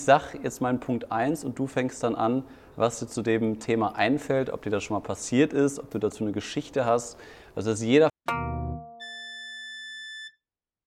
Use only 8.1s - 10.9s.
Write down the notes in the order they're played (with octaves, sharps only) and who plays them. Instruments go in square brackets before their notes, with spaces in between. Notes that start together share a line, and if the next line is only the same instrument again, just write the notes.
[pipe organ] D#2 B2 [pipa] A#3
[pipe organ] A6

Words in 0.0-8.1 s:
sag jetzt meinen Punkt 1 und du fängst dann an, was dir zu dem Thema einfällt, ob dir das schon mal passiert ist, ob du dazu eine Geschichte hast. Also dass jeder